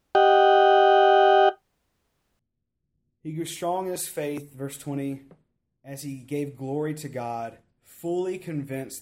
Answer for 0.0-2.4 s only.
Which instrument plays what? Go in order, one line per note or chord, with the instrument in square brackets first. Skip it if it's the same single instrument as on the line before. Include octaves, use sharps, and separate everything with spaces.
[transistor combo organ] G4 D#5 F#5 G5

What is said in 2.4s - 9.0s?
He grew strong in his faith, verse 20, as he gave glory to God, fully convinced